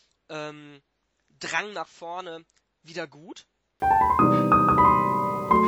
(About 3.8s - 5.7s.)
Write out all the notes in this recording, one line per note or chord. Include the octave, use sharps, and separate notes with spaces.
G5
A5
B5
C6
C3 E3 G3 B3 D#4 D#6
D#6
D#6
B5
C6
F#3 A3 C6